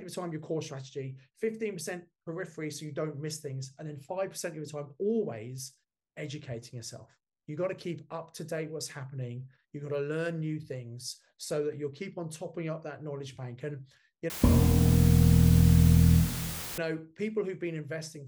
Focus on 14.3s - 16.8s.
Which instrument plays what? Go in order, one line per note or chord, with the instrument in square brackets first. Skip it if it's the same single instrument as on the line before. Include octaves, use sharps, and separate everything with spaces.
[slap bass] E1 A#3